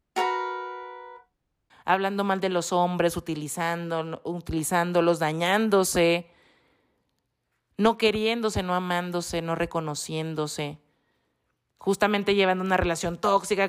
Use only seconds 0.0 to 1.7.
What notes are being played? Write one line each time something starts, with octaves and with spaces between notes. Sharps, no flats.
F#4 A#4 B4 B5